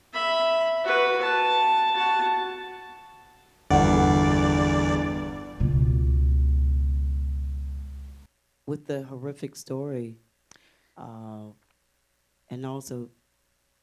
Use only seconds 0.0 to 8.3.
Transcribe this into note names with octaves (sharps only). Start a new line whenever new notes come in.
E5 B5
F#4 B4
A5
F#4 A5
G1 E2 D5 F#5
C#2 B2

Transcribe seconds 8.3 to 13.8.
with the horrific story, uh, and also